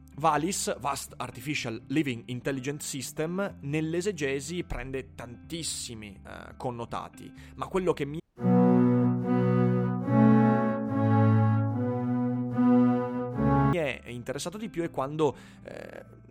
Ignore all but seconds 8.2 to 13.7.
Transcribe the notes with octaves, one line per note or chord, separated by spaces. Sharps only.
B2 F#3 B3
B2 F#3 B3
B2 A3 C#4
A2 A3 C#4
B2 B3
B2 B3
C#2 C#3 A3 C#4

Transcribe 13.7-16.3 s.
è interessato di più è quando eh,